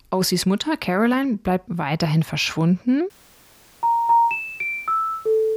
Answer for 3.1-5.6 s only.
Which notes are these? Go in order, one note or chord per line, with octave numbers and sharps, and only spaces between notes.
A#5
A#5
E7
D7
E6
A4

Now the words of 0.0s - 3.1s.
Osis Mutter, Caroline, bleibt weiterhin verschwunden.